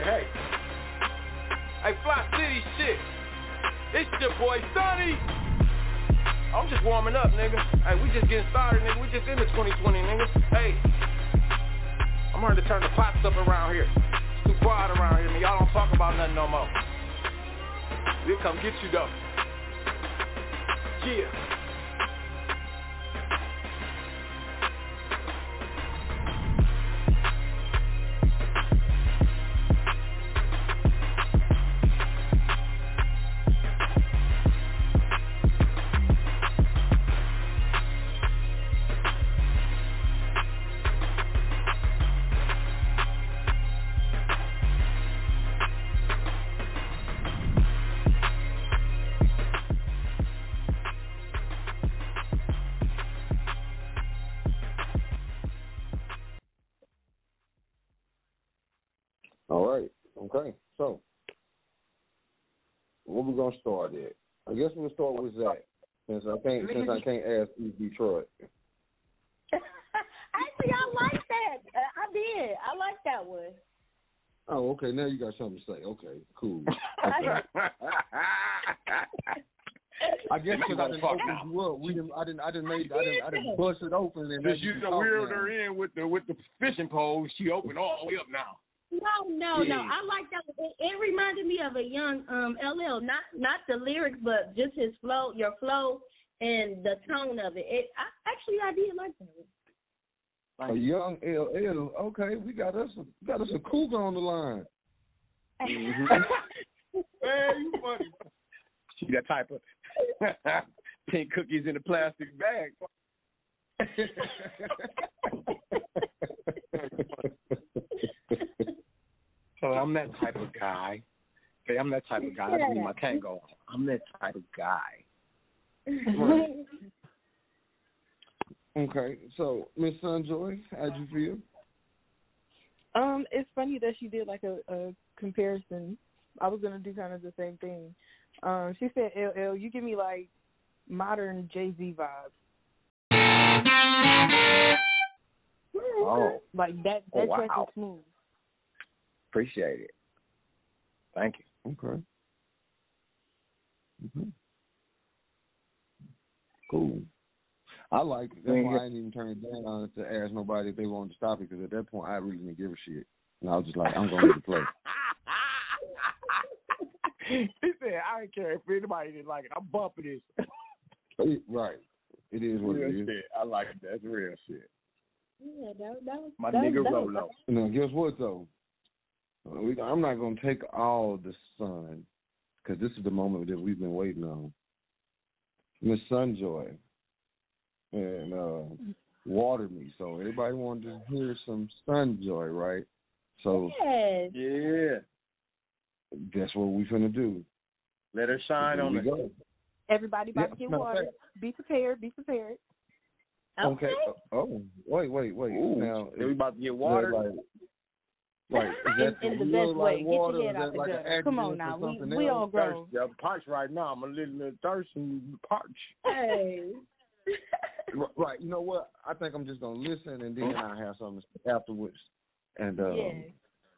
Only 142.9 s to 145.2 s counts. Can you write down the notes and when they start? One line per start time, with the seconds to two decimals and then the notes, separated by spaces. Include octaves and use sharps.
143.12 A#2 A4
143.66 C4
144.02 E3 C#4
144.29 D4 A#4
144.72 G5